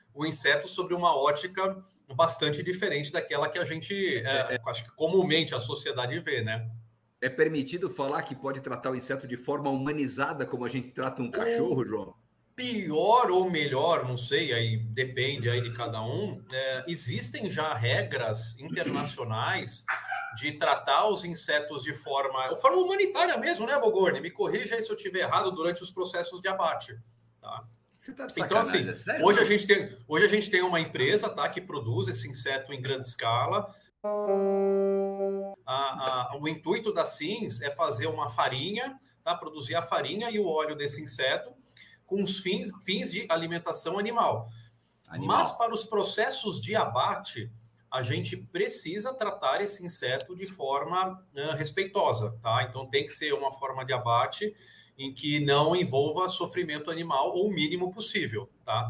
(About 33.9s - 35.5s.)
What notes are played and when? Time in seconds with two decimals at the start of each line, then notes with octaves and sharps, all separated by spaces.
34.04 G#3
34.27 G3
35.19 G3